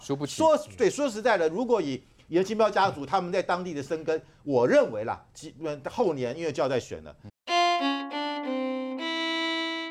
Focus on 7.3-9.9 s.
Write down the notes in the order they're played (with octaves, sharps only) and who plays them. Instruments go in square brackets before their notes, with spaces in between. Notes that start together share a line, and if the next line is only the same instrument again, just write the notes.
[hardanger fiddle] F4
C#4
D4
C4
E4